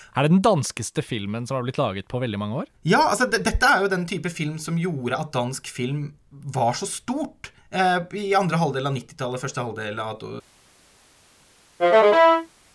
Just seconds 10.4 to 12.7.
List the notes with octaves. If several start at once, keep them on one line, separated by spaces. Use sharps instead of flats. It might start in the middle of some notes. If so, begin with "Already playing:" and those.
F3
A3
G#3
E4